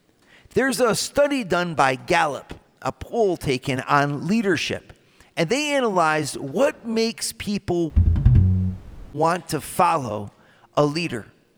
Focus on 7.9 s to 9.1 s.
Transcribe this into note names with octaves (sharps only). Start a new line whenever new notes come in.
F2
E2
D3
B2
F#2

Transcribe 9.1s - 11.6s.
want to follow a leader.